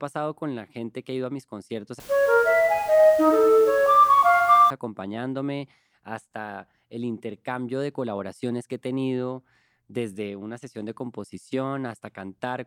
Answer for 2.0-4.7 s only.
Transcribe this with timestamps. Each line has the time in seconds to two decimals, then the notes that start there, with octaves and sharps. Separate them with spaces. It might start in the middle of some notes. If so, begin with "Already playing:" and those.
2.09 C#5
2.27 A#4
2.45 E5
2.70 G#5
2.88 D#5
3.19 D#4
3.32 A4
3.66 C#5
3.88 D6
4.08 C#6
4.24 F5
4.48 D6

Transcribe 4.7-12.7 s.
acompañándome, hasta el intercambio de colaboraciones que he tenido, desde una sesión de composición hasta cantar